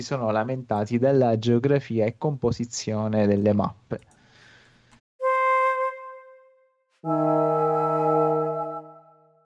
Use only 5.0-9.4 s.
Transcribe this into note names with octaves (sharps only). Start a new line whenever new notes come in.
C5
D#3 E5 G#5 E6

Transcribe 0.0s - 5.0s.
sono lamentati della geografia e composizione delle mappe.